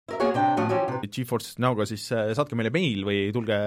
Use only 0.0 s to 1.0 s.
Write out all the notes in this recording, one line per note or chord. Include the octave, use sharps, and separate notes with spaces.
E4 A#4 E5
A#3 B3 F#4 G#4 C#5 F#5
C3 D4 G5
A2 F3 A3 C#4 F#5
E3 F3 C#4 F#4 G4
C3 B4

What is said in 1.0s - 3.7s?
GeForce Now'ga, siis saatke meile meil või tulge